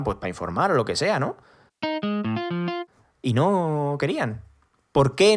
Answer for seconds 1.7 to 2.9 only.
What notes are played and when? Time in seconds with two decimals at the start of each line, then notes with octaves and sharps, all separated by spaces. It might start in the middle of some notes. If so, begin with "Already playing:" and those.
1.83 D#4
2.03 G#3
2.24 A2
2.36 F4
2.51 F3
2.68 F4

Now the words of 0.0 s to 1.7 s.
pues para informar o lo que sea no